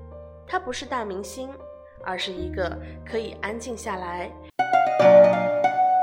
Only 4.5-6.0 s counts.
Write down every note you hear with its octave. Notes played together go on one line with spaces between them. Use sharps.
F#5
F5
D#5
A#2 F#3 D4 D5
D#5
F5
F#5